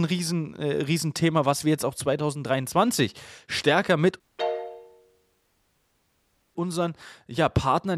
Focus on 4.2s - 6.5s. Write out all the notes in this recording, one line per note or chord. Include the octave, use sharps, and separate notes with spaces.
F#4 A#4 D#5 F5 A5